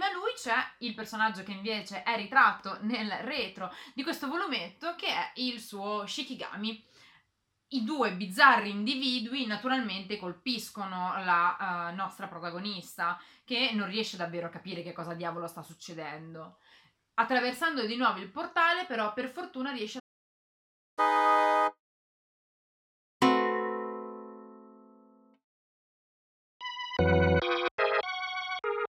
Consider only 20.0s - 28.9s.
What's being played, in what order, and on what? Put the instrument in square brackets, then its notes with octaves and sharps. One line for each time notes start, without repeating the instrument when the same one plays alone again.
[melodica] D#4 G#4 B4 D#5
[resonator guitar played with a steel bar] A3 C4 F#4 B4
[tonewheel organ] B5
F2 E3 F#3 B4 F#5
F4 B4 G5 C#6 D#6
G#4 A#4 C5 D#5 E5 G#5
F#5 C#6
G#4 A#4